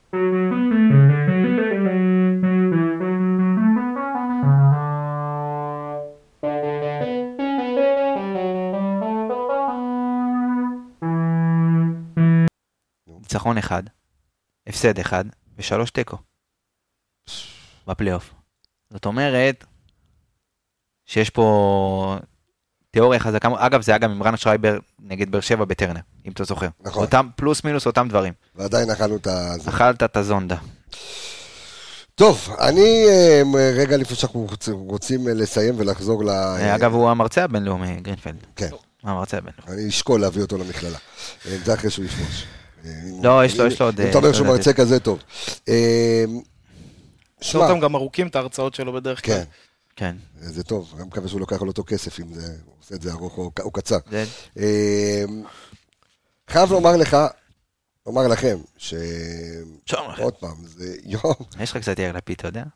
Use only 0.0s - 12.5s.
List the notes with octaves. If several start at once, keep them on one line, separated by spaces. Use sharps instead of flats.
F#3
F#3
B3
A3
C#3
D3
F#3
B3
A3
G3
F#3
F#3
E3
F#3
F#3
F#3
A3
B3
C#4
B3
B3
C#3
C#3
D3
D3
D3
D3
B3
C#4
B3
C#4
C#4
G3
F#3
F#3
G3
A3
B3
C#4
B3
E3
E3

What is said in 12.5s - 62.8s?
ניצחון אחד, הפסד אחד ושלוש תיקו. בפלייאוף. זאת אומרת, שיש פה תיאוריה חזקה. אגב, זה היה גם עם רן שרייבר נגד באר שבע בטרנר, אם אתה זוכר. נכון. אותם, פלוס מינוס אותם דברים. ועדיין אכלנו את ה... זה. אכלת את הזונדה. טוב, אני אה, רגע לפני שאנחנו רוצים- אה, לסיים ולחזור ל... אגב, הוא המרצה הבינלאומי, גרינפלד. כן, הוא המרצה הבינלאומי. אני אשקול להביא אותו למכללה. אה, זה אחרי שהוא יפרוש. אה, לא, יש לו- יש לו עוד, אם אה, אתה אומר שהוא עוד- מרצה כזה טוב. אה, יש שמע, אותם גם ארוכים את ההרצאות שלו בדרך כלל. כן, כן. זה טוב, אני מקווה שהוא לוקח על אותו כסף אם זה, הוא עושה את זה ארוך או או קצר. זה- אה, חייב לומר לך, לומר לכם, ש... שלום לכם. עוד פעם, זה יום, יש לך קצת יאיר לפיד, אתה יודע?